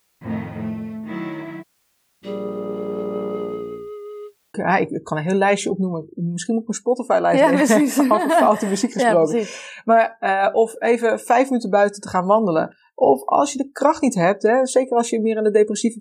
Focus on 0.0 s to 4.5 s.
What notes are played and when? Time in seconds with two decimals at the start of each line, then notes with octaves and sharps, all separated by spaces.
0.23 F2 A2 D#3 A3
0.60 A3
1.05 D#3 F#3 E4
2.25 A#1 G3 G#4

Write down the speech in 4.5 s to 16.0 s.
Ja, ik, ik, kan een heel lijstje opnoemen. Misschien moet ik een Spotify-lijst ja, precies. over foute muziek gesproken. Ja, maar, of even vijf minuten buiten te gaan wandelen. Of als je de kracht niet hebt, hè, zeker als je meer in de depressieve